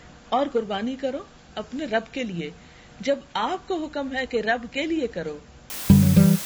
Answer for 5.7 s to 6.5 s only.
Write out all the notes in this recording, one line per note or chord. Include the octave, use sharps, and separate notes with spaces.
F#2 D3 G3
F#3
E3 G3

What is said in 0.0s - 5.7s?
اور قربانی کرو اپنے رب کے لیے۔ جب آپ کو حکم ہے کہ رب کے لیے کرو،